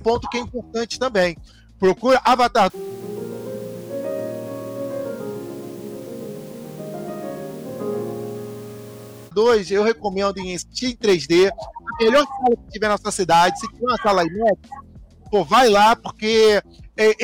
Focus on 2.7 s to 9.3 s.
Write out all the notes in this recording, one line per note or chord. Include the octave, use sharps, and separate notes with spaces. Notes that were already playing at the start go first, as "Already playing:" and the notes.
F3 G3 G4
A#2
F3 G#3 G#4
F3 A#3 A#4
A#2 C4 C5
G#3 C4 C5
F3
F3
A#3 C#4 C#5
G3 D#4 D#5
A#2
A#3
A#2 C#4 C#5
G3
A#2 C#4 C#5
A#2 C4 C5
G#3 A#3 A#4
C#3 G#3 G#4
C#3 F4
G#3 D#4
C#3 F4
G#3 G#4
C#3 C4 C5
G#3 A#3 A#4
D#3 G#3 G#4
G#3 C4 C5
D#3 A#3 A#4
D#3 G3 G4
G#3 D#4 D#5
G#3 F4 F5
G#3 D#4 D#5
D#3 C#4 C#5
G3
A#3
A#2 C4 C5
G#3 A#3 G#4
A#2 F4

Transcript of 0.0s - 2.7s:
ponto que é importante também. Procura Avatar